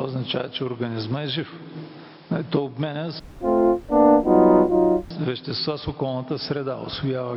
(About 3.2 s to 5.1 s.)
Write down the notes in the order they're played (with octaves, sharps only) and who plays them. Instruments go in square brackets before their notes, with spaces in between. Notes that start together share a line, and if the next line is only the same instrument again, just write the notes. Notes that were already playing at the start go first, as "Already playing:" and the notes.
[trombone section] A3 C4 F4
A#3 B3 D4
F#3 G3 B3 D#4 F4
F#3 D#4 F4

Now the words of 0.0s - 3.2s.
означава, че организма е жив. То обменя